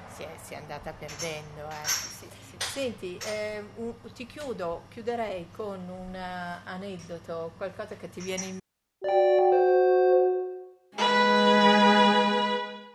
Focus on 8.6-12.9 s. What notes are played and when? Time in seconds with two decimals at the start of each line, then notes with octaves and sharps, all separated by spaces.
9.04 F#4 D5 G5
9.52 C5
10.98 G#3 B4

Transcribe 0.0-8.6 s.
si, è, si, è, andata perdendo. Eh. Senti, eh, un, ti chiudo, chiuderei con un uh, aneddoto, qualcosa che ti viene in